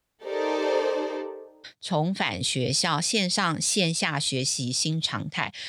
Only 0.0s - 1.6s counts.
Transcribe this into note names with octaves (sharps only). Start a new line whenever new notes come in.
D#4 G4 A4 A#4 C5 D5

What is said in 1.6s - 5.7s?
《重返学校：线上线下学习新常态》？